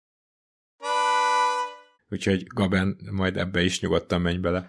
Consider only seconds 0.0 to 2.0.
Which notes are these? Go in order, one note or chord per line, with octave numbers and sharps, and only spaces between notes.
D4 B4 B5